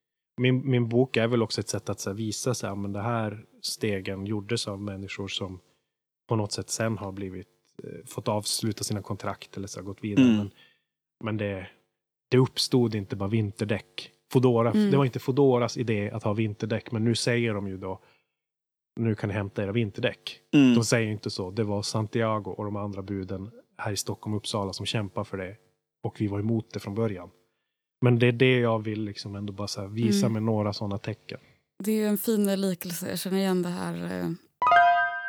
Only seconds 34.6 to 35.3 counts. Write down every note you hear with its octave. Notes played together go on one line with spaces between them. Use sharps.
F5 B5 D#6 G6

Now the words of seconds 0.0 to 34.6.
Min, min bok är väl också ett sätt att så här, visa sig, men det här stegen gjordes av människor som på något sätt sen har blivit eh, fått avsluta sina kontrakt eller så har gått vidare. Mm. Men, men det, det uppstod inte bara vinterdäck. Fodora, Mm. Det var inte Fodoras idé att ha vinterdäck, men nu säger de ju då nu kan ni hämta era vinterdäck. Mm. De säger ju inte så. Det var Santiago och de andra buden här i Stockholm och Uppsala som kämpar för det. Och vi var emot det från början. Men det är det jag vill liksom ändå bara visa Mm. med några sådana tecken. Det är en fin likelse. Jag känner igen det här eh,